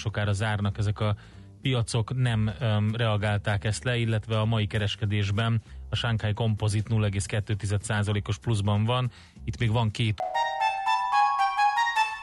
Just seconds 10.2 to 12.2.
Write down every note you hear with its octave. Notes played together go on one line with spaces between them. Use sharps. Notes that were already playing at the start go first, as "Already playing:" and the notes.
Already playing: D#5 E5 F#5
G5 A#5
G5 A5
A5 B5
G#5 C#6
G5
G#5
A#5
A5